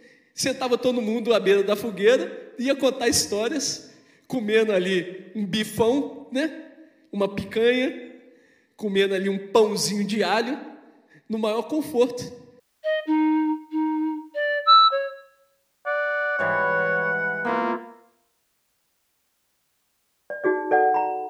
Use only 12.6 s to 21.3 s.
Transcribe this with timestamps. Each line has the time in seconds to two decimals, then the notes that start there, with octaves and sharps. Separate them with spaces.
12.84 D#5
13.07 D#4
13.72 D#4
14.35 D5
14.66 E6
14.91 C#5
15.86 D5 F#5
16.39 G#2 E3 G3 C#5
17.45 A#3 B3 E4 F4
20.30 D5
20.44 D#4 F#4 G#4 D5
20.71 A4 D5 F#5
20.94 A#5 B5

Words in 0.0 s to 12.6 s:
sentava todo mundo à beira da fogueira, ia contar histórias, comendo ali um bifão, né? Uma picanha, comendo ali um pãozinho de alho, no maior conforto.